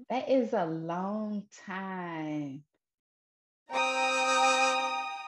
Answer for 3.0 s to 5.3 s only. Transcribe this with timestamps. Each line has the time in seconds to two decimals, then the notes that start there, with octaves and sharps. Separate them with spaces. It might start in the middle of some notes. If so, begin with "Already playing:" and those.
3.72 C4 G5 A#5 D#6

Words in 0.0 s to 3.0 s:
That is a long time.